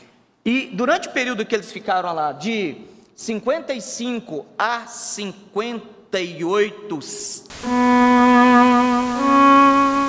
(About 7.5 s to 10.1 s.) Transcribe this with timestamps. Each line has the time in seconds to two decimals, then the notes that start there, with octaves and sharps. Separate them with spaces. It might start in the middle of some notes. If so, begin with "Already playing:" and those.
7.68 B3
9.20 C#4